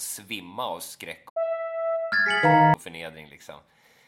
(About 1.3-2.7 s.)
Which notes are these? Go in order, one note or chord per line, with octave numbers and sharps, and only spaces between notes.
E5
F6 G#6 A6
G#4 B6 C#7 F#7
D#3 B4 F5 A#5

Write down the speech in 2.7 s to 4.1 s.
och förnedring. Liksom.